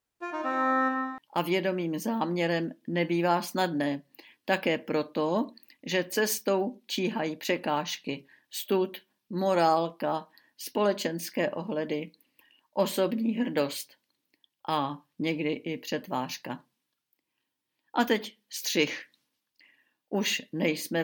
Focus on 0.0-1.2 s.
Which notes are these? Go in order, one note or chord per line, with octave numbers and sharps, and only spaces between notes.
F4
D#4
C4